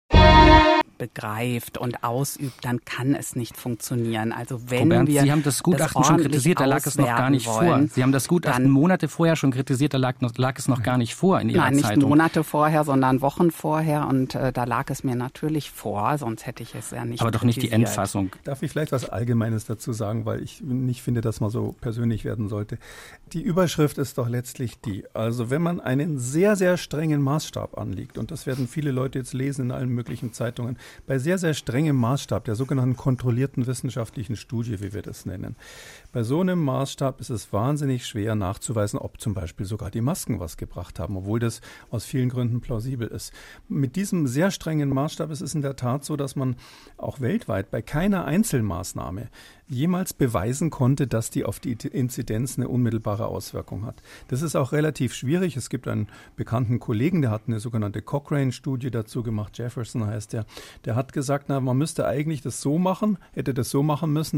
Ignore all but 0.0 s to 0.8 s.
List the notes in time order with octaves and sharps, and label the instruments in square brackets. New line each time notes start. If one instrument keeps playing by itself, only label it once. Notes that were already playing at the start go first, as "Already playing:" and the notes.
[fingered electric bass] F#1 C#2 F#2 [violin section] D#4 F4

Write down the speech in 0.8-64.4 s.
begreift und ausübt, dann kann es nicht funktionieren. Also wenn Bernd, wir Sie haben das Gutachten das schon kritisiert, da lag es noch gar nicht wollen, vor. Sie haben das Gutachten Monate vorher schon kritisiert, da lag, lag es noch gar nicht vor in Ihrer Nein, nicht Zeitung. Monate vorher, sondern Wochen vorher und äh, da lag es mir natürlich vor, sonst hätte ich es ja nicht Aber doch nicht die Endfassung. Darf ich vielleicht was Allgemeines dazu sagen, weil ich nicht finde, dass man so persönlich werden sollte. Die Überschrift ist doch letztlich die, also wenn man einen sehr, sehr strengen Maßstab anlegt, und das werden viele Leute jetzt lesen in allen möglichen Zeitungen, bei sehr, sehr strengem Maßstab, der sogenannten kontrollierten wissenschaftlichen Studie, wie wir das nennen. Bei so einem Maßstab ist es wahnsinnig schwer nachzuweisen, ob zum Beispiel sogar die Masken was gebracht haben, obwohl das aus vielen Gründen plausibel ist. Mit diesem sehr strengen Maßstab ist es in der Tat so, dass man auch weltweit bei keiner Einzelmaßnahme jemals beweisen konnte, dass die auf die Inzidenz eine unmittelbare Auswirkung hat. Das ist auch relativ schwierig. Es gibt einen bekannten Kollegen, der hat eine sogenannte Cochrane-Studie dazu gemacht, Jefferson heißt der, der hat gesagt, na, man müsste eigentlich das so machen, hätte das so machen müssen,